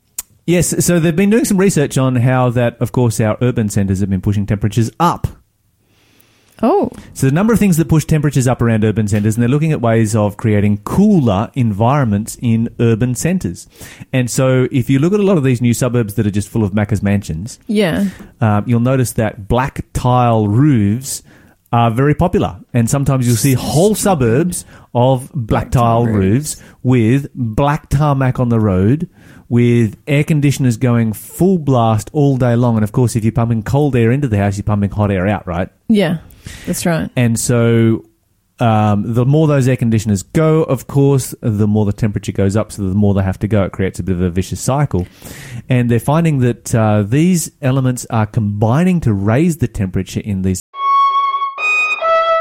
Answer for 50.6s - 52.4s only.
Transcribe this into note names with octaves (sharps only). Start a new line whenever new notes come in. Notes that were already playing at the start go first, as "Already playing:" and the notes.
C#6
D#6
E5